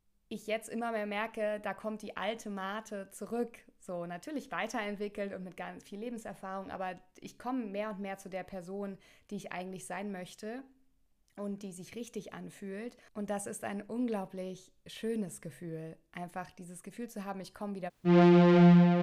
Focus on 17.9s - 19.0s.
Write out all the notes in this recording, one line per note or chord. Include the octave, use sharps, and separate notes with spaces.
F3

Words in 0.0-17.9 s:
ich jetzt immer mehr merke, da kommt die alte Mate zurück. So natürlich weiterentwickelt und mit ganz viel Lebenserfahrung, aber ich komme mehr und mehr zu der Person, die ich eigentlich sein möchte und die sich richtig anfühlt. Und das ist ein unglaublich schönes Gefühl, einfach dieses Gefühl zu haben, ich komme wieder